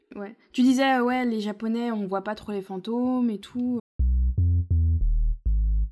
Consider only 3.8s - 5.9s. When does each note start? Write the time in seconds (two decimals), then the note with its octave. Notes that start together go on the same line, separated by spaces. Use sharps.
3.99 B1
4.38 F2
4.71 E2
5.01 D#1
5.46 G#1